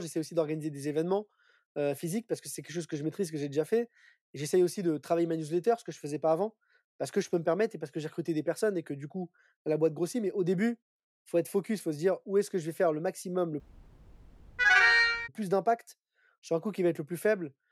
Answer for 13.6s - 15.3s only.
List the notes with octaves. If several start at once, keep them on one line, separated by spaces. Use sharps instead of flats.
B4
G#5
F#5
G4
A#4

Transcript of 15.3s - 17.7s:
plus d'impact sur un coût qui va être le plus faible.